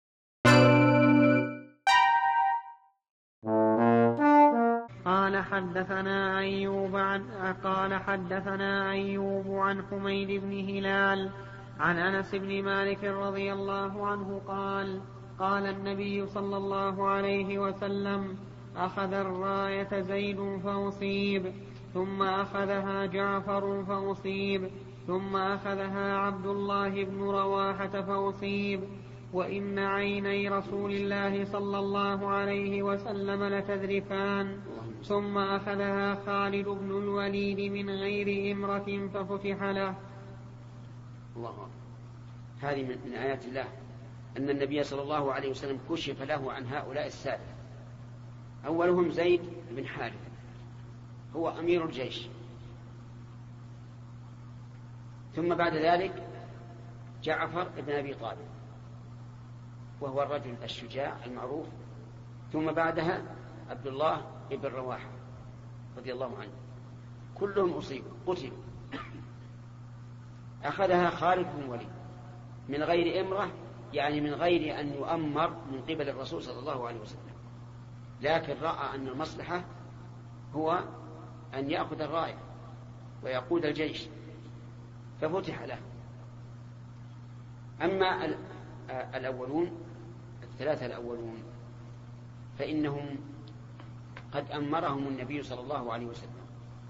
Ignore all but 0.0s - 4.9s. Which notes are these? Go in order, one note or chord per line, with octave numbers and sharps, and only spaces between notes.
B2 D4 C5 E6 F#6 D7
G5 A#5 B5
A2
A#2
D4
A#3